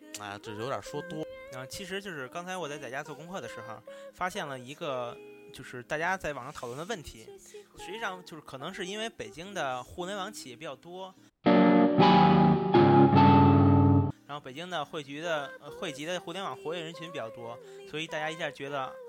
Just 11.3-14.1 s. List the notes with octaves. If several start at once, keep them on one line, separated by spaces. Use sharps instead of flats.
F#3 A#3 D4
D#2 F#3 G4 A#4 G#5 B5
G#2 C#3 A#3 C#4 F4 G#5
G2 C#3 A4 A5